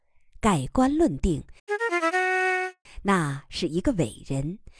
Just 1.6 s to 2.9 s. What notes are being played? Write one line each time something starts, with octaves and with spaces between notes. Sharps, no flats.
G#4
A#4
F4
E4
F#4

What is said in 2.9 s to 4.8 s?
那是一个伟人，